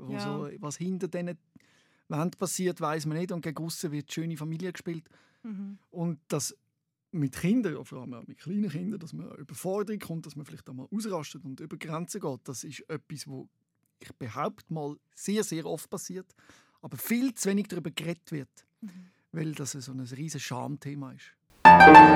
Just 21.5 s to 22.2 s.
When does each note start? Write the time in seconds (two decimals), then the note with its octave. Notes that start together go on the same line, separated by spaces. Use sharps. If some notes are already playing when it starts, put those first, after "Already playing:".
21.65 F2 A5
21.80 G5
21.87 D#3
21.95 A5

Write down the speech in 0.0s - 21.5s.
Wo ja. so, was hinter diesen Wänden passiert, weiß man nicht. Und gegen aussen wird schöne Familie gespielt. Mhm. Und das mit Kindern, vor allem auch mit kleinen Kindern, dass man Überforderung kommt, dass man vielleicht einmal ausrastet und über Grenzen geht, das ist etwas, wo ich behaupte mal sehr, sehr oft passiert aber viel zu wenig darüber geredet wird, mhm. weil das so ein riesiges Schamthema ist.